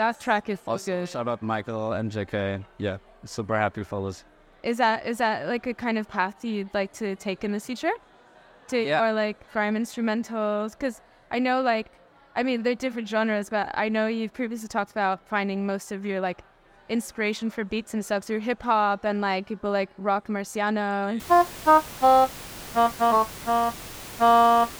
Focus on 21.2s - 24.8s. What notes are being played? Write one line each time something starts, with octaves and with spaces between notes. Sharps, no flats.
F4
D#4
C4
A#3
A#3
A3
A#3
A#3